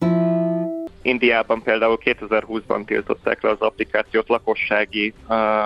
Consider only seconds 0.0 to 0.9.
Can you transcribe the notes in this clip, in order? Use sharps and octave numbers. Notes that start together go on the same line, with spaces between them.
F3 E4